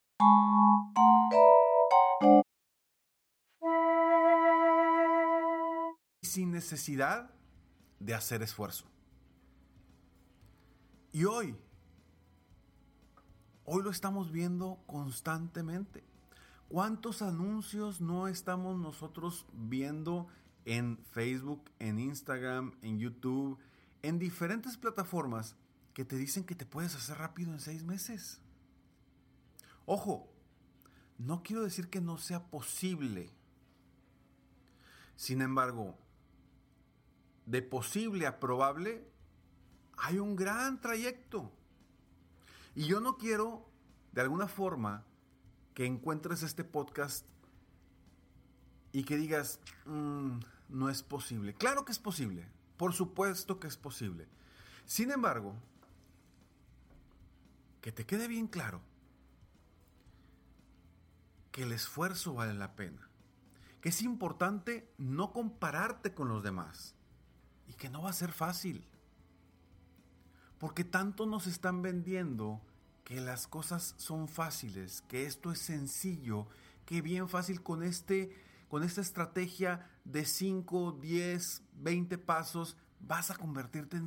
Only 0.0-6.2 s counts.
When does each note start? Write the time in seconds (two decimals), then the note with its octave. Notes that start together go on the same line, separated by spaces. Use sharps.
0.20 G#3 G#5 A5 B5 C#6
0.96 A3 F#5 A#5 C6
1.31 B4 D5 E5 A#5 B5
1.91 C#5 F#5 G5 A#5 C6
2.21 G#3 D4 C5 D5 F#5
3.62 E4 E5 B5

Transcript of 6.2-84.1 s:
sin necesidad de hacer esfuerzo. Y hoy, hoy lo estamos viendo constantemente. ¿Cuántos anuncios no estamos nosotros viendo en Facebook, en Instagram, en YouTube, en diferentes plataformas que te dicen que te puedes hacer rápido en seis meses? Ojo, no quiero decir que no sea posible. Sin embargo, de posible a probable hay un gran trayecto. Y yo no quiero, de alguna forma, que encuentres este podcast y que digas, mm, no es posible. Claro que es posible. Por supuesto que es posible. Sin embargo, que te quede bien claro que el esfuerzo vale la pena, que es importante no compararte con los demás y que no va a ser fácil. Porque tanto nos están vendiendo que las cosas son fáciles, que esto es sencillo, que bien fácil con este con esta estrategia de 5, 10, 20 pasos vas a convertirte en